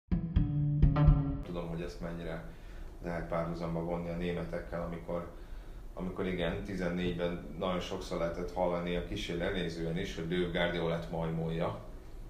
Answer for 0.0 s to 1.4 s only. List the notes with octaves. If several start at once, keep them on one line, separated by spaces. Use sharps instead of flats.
E3
D3
C#3
D3
C#3